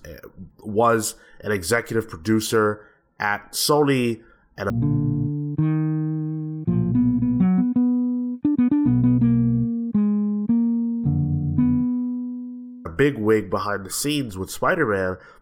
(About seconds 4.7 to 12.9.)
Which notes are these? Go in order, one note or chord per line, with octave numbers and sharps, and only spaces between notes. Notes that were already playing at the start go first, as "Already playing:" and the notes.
Already playing: B1 A#2
D3
D#3
B1 A#2 F3
B3
B3
F#3
B3
B3
D4
B3
D4
B1 B2 B3
B3
A#3
G#3
A#3
F#1 F2 D3
B3